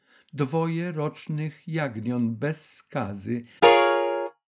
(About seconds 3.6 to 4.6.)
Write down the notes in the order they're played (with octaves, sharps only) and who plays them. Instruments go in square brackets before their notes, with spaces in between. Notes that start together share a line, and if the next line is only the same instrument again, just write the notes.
[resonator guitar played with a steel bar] F4 G#4 A#4 C#5